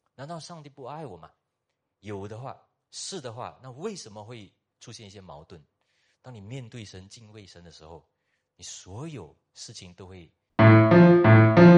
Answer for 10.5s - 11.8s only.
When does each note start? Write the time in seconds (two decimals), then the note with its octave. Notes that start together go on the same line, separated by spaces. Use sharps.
10.59 A2
10.91 F3
11.24 A2
11.57 F3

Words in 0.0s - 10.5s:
难道上帝不爱我吗？有的话，是的话，那为什么会？出现一些矛盾，当你面对神、敬畏神的时候，你所有事情都会